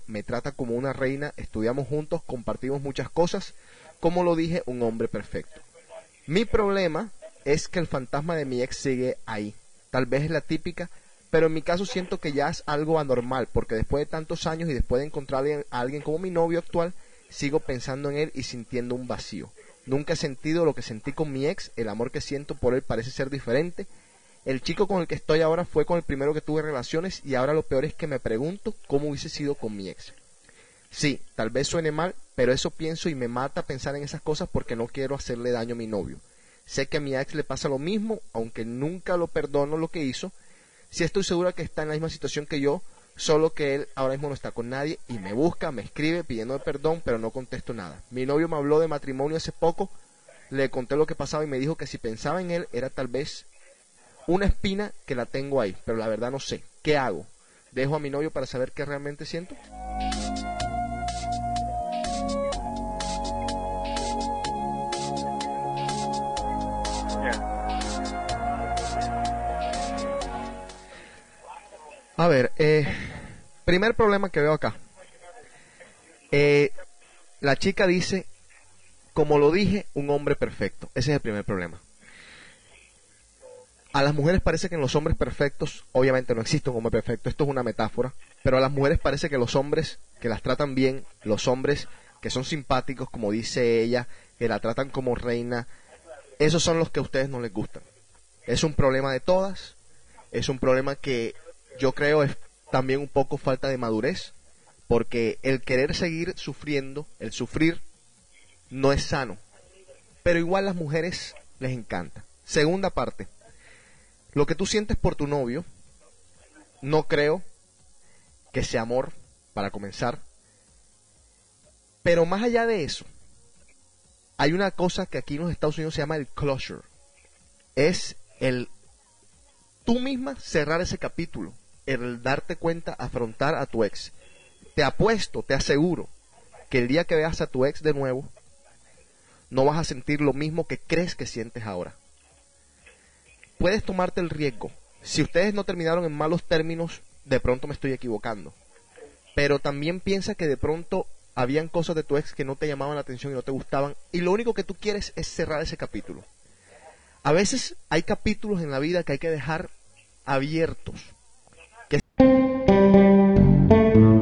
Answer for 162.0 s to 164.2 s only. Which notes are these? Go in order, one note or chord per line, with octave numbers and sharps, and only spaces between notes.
C4
G3
G3
F#1
A3
A2